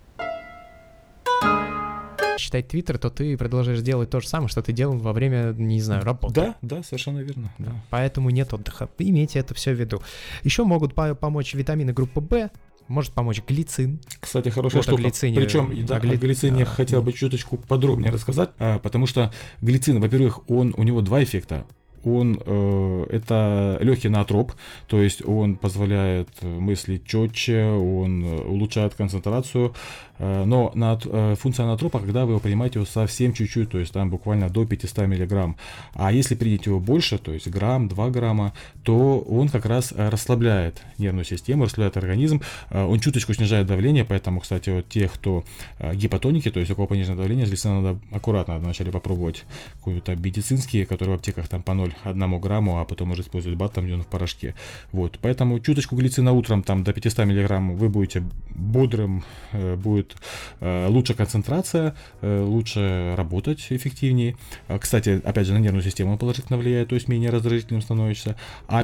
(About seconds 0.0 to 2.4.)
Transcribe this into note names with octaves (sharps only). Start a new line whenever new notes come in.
E5 F5
B4
D2 G#3 G#4 F6
G#4 D5 G5 G#5